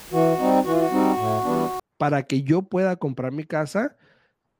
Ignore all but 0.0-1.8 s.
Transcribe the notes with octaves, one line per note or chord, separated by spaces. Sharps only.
E3 F#4
G3 C4 D#4
E3 F#4
F4
F#4
G3 C4 D#4
A2
E3 G3 B3 D4